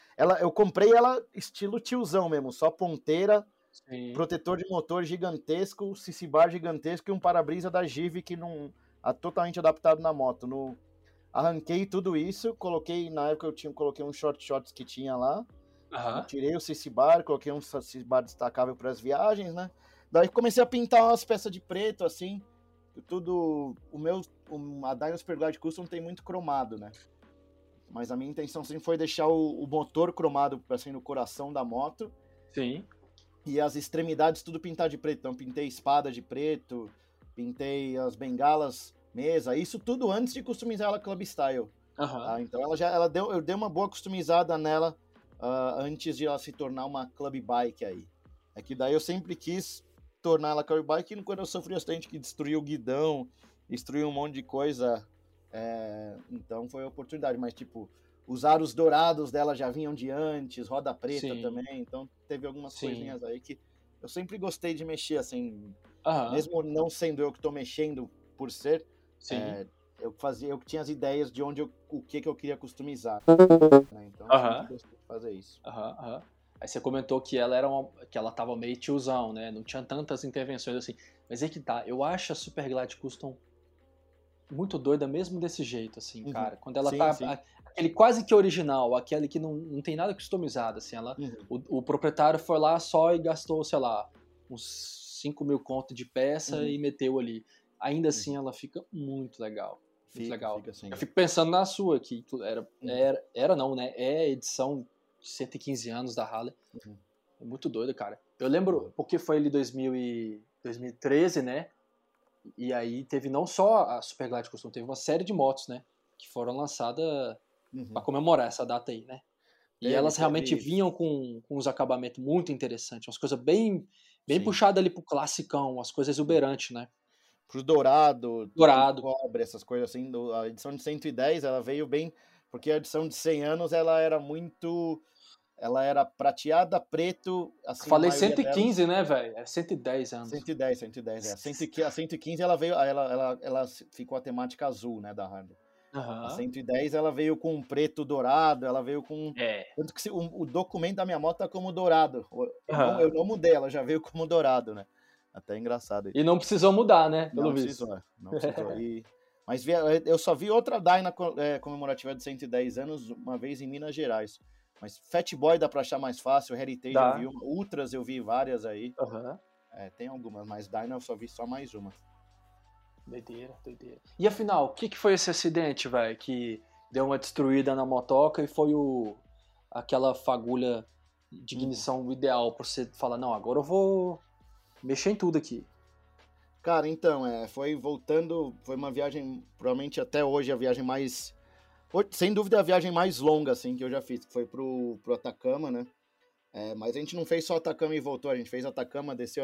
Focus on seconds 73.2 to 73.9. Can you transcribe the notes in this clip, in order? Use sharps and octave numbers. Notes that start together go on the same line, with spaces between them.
E3
F#3
E3
D#3
C#3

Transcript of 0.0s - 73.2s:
ela, eu comprei ela estilo tiozão mesmo, só ponteira, Sim. protetor de motor gigantesco, CC bar gigantesco e um para-brisa da Give que não totalmente adaptado na moto. No, arranquei tudo isso, coloquei, na época eu tinha, coloquei uns short shots que tinha lá, Aham. tirei o CC bar, coloquei um CC bar destacável para as viagens, né? Daí comecei a pintar umas peças de preto, assim, tudo, o meu, a Dyna Superglide Custom tem muito cromado, né? Mas a minha intenção sempre foi deixar o, o motor cromado, assim, no coração da moto, Sim. e as extremidades tudo pintado de preto. Então pintei espada de preto, pintei as bengalas, mesa, isso tudo antes de customizar ela Club Style. Aham. tá? Então ela já ela deu, eu dei uma boa customizada nela ah, antes de ela se tornar uma Club Bike aí. É que daí eu sempre quis tornar ela Club Bike e quando eu sofri acidente que destruiu o guidão, destruiu um monte de coisa, é, então foi a oportunidade. Mas tipo, os dourados dela já vinham de antes, roda preta Sim. também, então teve algumas Sim. coisinhas aí que eu sempre gostei de mexer, assim, Aham. mesmo não sendo eu que tô mexendo por ser, Sim. é, eu fazia, eu tinha as ideias de onde eu, o que que eu queria customizar,